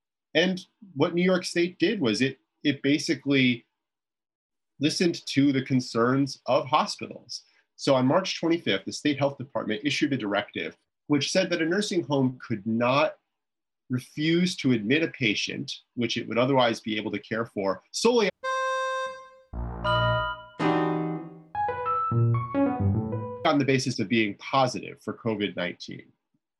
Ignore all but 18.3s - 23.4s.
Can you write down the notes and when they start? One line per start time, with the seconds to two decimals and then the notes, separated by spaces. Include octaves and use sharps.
18.44 C5
19.53 A#1
19.85 D#5 B5 F6 F#7
20.60 E3 C4 D4 D#4 F#4 G4
21.55 G#5
21.68 B4
21.86 E6
22.12 A#2
22.34 C#6
22.55 C#4
22.66 B3
22.80 G2
22.95 A2
23.12 B4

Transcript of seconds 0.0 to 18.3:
And what New York State did was it, it basically listened to the concerns of hospitals. So on March 25th, the state health department issued a directive which said that a nursing home could not refuse to admit a patient, which it would otherwise be able to care for, solely